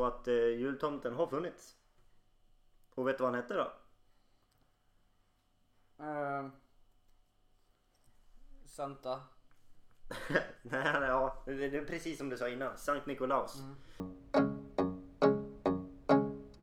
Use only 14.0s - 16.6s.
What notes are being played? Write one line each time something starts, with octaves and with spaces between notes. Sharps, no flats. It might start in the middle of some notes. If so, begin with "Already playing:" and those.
Already playing: F#2
C#3 G#3 C#4
F#2
C#3 G#3 C#4
F#2
C#3 G#3 C#4